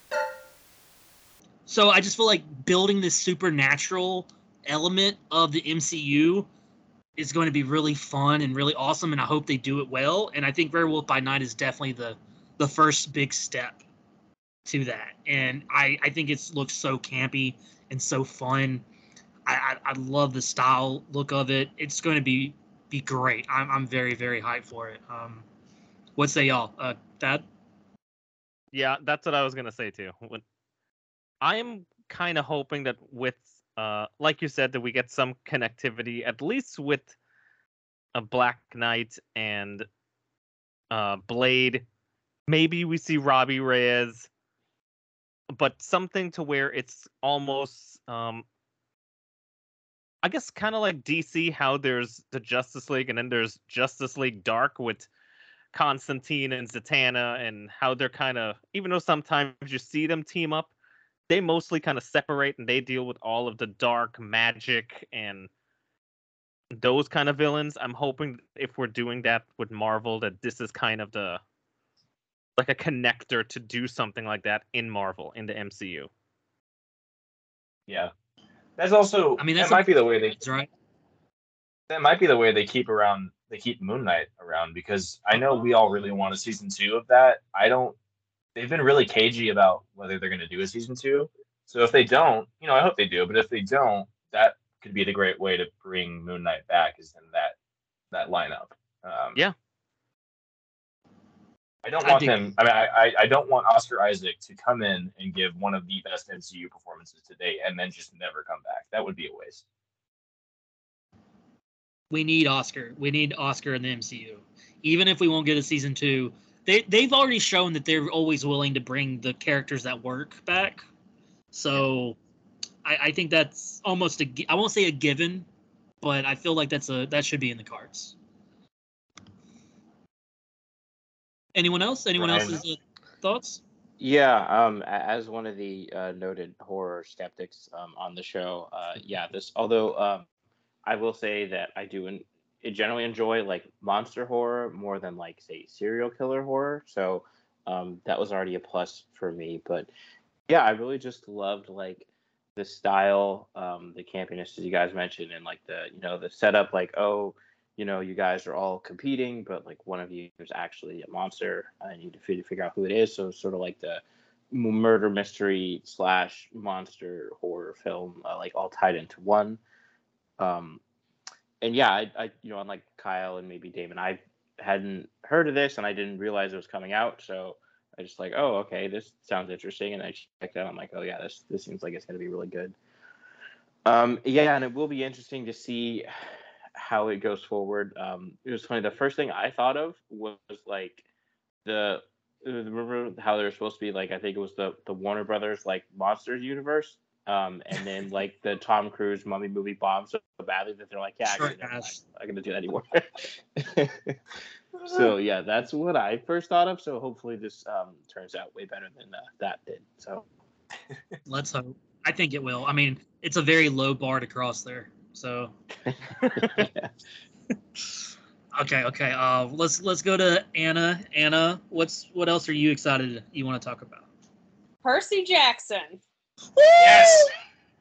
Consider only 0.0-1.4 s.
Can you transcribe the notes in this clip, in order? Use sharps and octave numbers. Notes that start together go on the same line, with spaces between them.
C5 D5 A5 F6 A#6